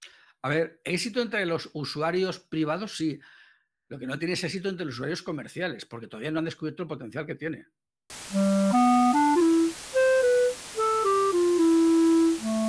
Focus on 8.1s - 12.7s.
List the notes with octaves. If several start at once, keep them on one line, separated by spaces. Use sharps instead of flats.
G3
B3
D4
F4
E4
C5
B4
A4
G4
F4
E4
A3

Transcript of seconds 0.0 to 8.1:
A ver, éxito entre los usuarios privados sí. Lo que no tiene es éxito entre los usuarios comerciales, porque todavía no han descubierto el potencial que tiene.